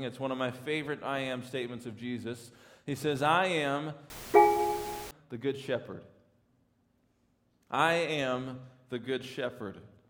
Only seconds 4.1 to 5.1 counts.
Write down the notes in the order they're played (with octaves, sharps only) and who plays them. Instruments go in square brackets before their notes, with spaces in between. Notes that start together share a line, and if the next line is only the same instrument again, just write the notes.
[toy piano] F4 G#4 F5 G#5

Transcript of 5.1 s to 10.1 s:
the good shepherd. I am the good shepherd.